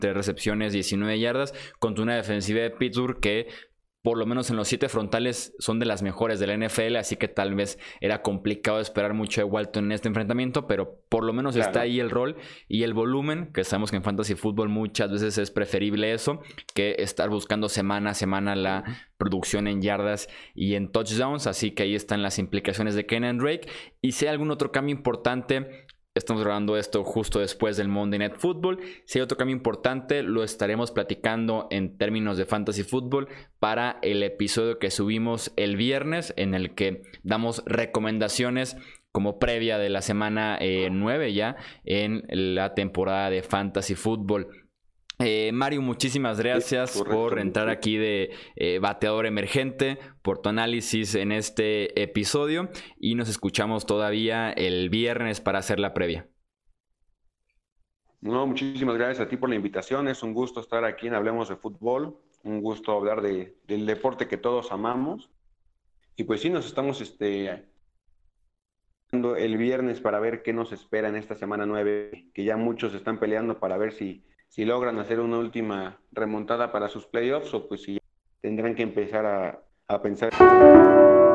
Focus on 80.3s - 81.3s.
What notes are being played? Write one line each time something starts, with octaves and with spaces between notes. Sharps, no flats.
F#4
D4
E4